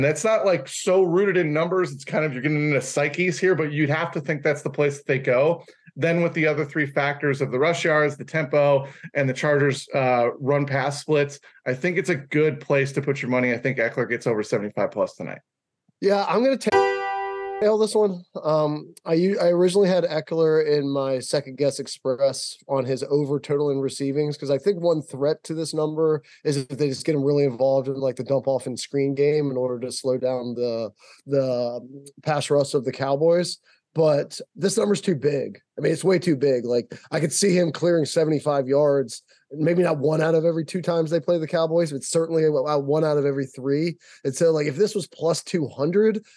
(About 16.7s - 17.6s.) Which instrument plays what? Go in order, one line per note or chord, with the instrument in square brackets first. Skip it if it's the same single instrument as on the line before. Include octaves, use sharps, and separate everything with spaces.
[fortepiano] G4 B4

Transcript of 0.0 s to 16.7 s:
that's not like so rooted in numbers. It's kind of you're getting into psyches here, but you'd have to think that's the place that they go. Then with the other three factors of the rush yards, the tempo, and the Chargers uh, run pass splits, I think it's a good place to put your money. I think Ekeler gets over 75 plus tonight. Yeah, I'm going to